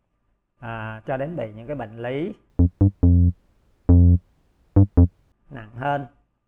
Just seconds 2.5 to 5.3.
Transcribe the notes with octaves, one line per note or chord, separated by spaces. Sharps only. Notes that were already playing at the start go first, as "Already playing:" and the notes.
F2
G2
F2
F2
G2
F2